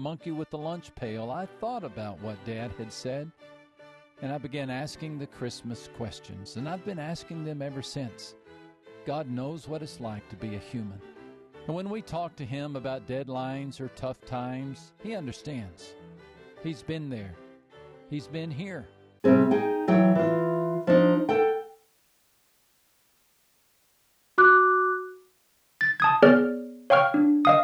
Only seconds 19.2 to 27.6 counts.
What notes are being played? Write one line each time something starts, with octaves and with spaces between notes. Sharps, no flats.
C3 G3 C4 G#4
D#4 G#4 G5
E3 F#3 G5
E3 F4
F3 D4 D#4
A4 F#5 G5
F#4 D6 F#6
A6
A5 D#6 G#6
B3 G#4 C#5 D5 F6
C#5 F5 G5 C#6 F6
D4
D#5 F5 D#6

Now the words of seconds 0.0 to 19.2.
monkey with the lunch pail, I thought about what Dad had said. And I began asking the Christmas questions, and I've been asking them ever since. God knows what it's like to be a human. And when we talk to Him about deadlines or tough times, He understands. He's been there He's been here